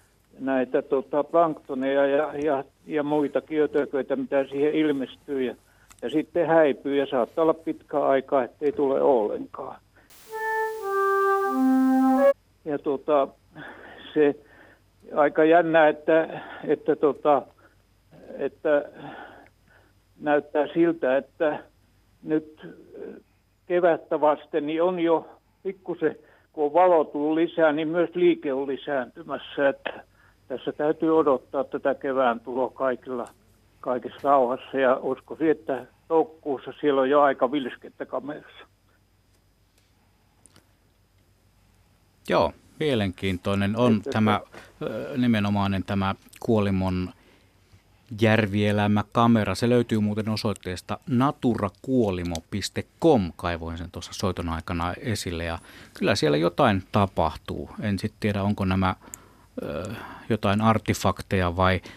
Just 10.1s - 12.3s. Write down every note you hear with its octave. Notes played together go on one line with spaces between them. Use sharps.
A4
G4
C4
C#5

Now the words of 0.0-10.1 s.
näitä tota, planktoneja ja, ja, ja muita kiotököitä, mitä siihen ilmestyy. Ja, ja sitten häipyy ja saattaa olla pitkä aikaa, ettei tule ollenkaan.